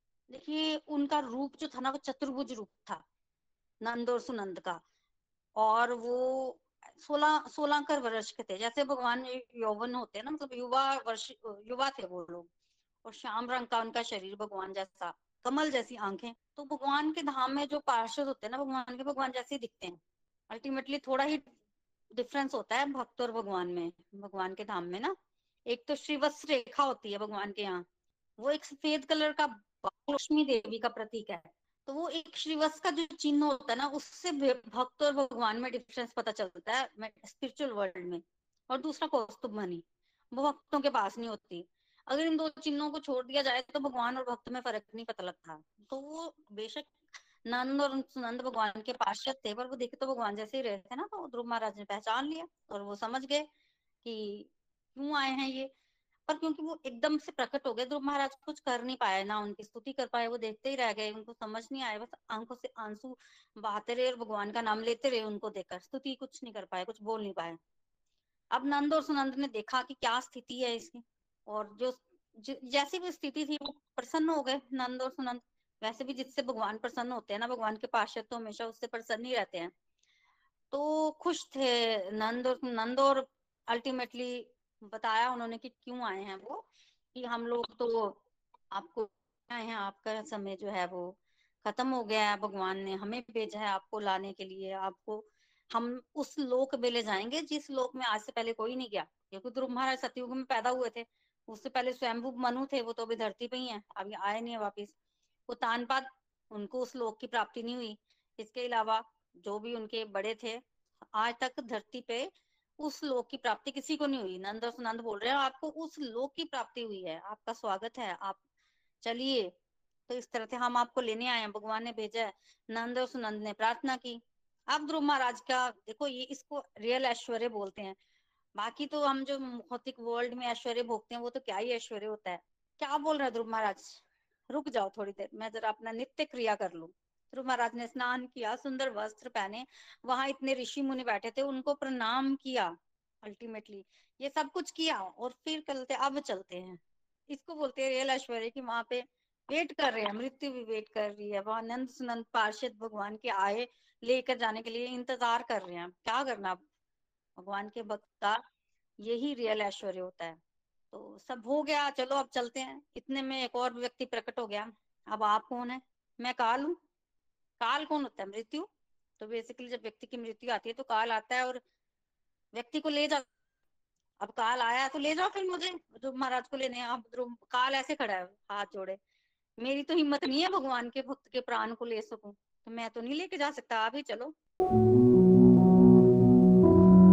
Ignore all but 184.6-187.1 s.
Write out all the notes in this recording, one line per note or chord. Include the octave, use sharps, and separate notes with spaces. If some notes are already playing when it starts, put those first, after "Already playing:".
Already playing: F#4
A2
B2
F#3
B2
F#3
B2
F#3
B2
F#3
F#2 E4
F#2